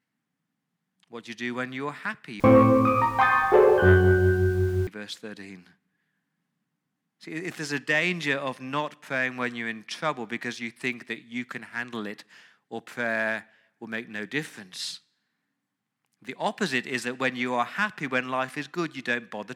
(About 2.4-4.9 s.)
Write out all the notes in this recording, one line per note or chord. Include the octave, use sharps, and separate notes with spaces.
A2 C4 C5 C#6 D6
D6 D#6
A#5
G5 C6 C#6 D#6 G6 A6
F#4 G#4 A4 C5 D5
F#2 F#4 F#6 G6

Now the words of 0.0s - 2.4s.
what do you do when you're happy?